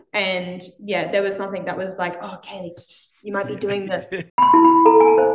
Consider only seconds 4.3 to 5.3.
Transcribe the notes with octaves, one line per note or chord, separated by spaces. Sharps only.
B5
C6
E4
B5
A4 A#5
G#5
A5
C5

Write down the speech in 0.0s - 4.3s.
And yeah, there was nothing that was like, oh, Kaylee, you might be doing the.